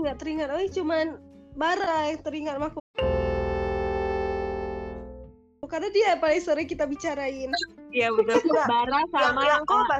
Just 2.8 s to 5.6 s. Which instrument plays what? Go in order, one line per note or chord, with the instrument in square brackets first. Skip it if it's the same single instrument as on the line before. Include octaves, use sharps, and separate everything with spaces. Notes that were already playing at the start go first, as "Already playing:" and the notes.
[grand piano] E1 F7 [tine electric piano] B1 C5 [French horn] G4 [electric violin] A4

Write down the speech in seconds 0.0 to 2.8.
nggak teringat. Oh, cuman Bara yang teringat mako